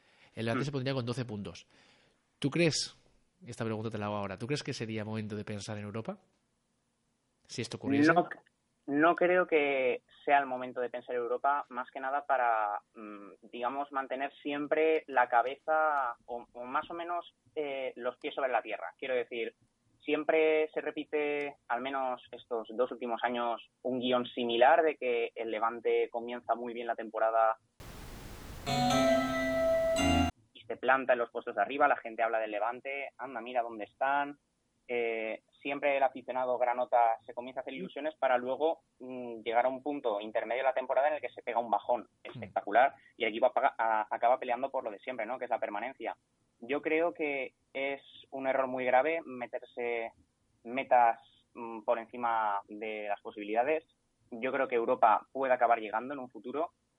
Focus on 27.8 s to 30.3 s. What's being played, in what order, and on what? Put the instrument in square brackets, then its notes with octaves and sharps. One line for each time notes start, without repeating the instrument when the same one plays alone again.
[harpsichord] C#3 B3
[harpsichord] C4 G5 [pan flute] E5
[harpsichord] E2 F5 B5 [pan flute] C#4